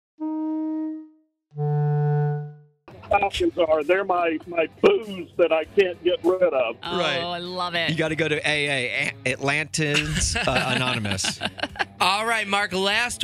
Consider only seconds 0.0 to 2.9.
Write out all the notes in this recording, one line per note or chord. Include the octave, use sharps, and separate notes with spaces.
D#4
D3